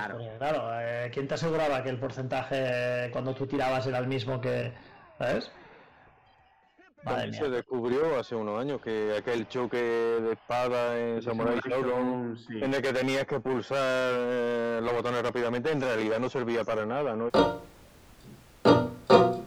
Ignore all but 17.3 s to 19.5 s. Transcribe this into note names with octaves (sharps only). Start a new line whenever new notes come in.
F3 D4 A#4
A#1 E2 D4 A#4
F3 F#3 A#3 B3 F4 A#4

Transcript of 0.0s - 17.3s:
Claro, claro eh, ¿quién te aseguraba que el porcentaje cuando tú tirabas era el mismo que. ¿Sabes? se descubrió hace unos años que aquel choque de espada en Samurai Shodown, en el que tenías que pulsar eh, los botones rápidamente, en realidad no servía para nada, ¿no?